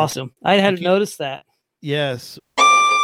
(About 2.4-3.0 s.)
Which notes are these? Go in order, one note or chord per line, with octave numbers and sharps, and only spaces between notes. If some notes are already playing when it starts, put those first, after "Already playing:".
D6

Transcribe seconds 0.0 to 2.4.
awesome. I hadn't you- noticed that. Yes.